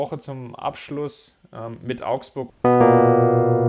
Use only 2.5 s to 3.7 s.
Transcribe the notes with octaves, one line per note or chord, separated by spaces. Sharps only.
B2 B3
A#2 A#3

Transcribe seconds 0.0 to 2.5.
Woche zum Abschluss ähm, mit Augsburg